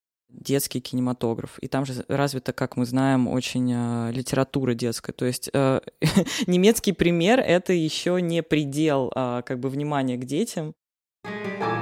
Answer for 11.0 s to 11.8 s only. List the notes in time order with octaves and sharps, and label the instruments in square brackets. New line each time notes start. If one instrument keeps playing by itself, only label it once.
[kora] G#3 A3 G#4
G3
[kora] A#2 E3 A#3 [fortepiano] A4 G#5 D6